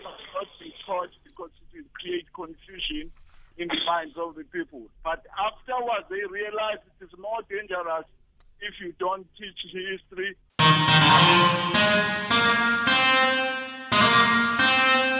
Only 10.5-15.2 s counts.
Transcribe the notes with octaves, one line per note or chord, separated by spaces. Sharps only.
D#3
D#3
D3
D#3
F3
G#3
A#3
C4
G#3
A#3
C4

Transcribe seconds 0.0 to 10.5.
must not be taught because it will create confusion in the minds of the people. But afterwards, they realized it is more dangerous if you don't teach history